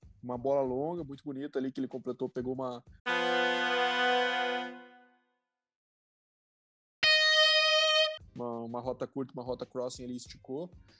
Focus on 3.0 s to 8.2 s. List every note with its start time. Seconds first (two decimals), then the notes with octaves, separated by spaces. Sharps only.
3.07 F3 B3
7.04 D#5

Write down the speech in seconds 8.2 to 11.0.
uma, uma, rota curta, uma rota crossing ali, esticou.